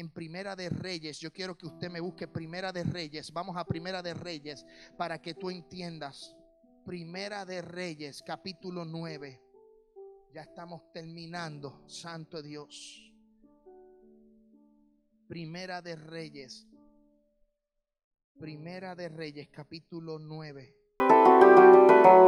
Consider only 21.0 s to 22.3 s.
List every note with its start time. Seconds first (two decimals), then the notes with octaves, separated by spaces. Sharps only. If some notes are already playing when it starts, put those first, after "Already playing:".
Already playing: C4 G4 B4 D5
21.09 E4 A4
21.25 C4 F#4
21.41 G3 G4
21.57 G3 F#4
21.73 G3
21.89 A3 B4
22.04 F#3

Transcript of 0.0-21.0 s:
En Primera de Reyes, yo quiero que usted me busque Primera de Reyes. Vamos a Primera de Reyes para que tú entiendas. Primera de Reyes, capítulo 9. Ya estamos terminando, Santo Dios. Primera de Reyes. Primera de Reyes, capítulo 9,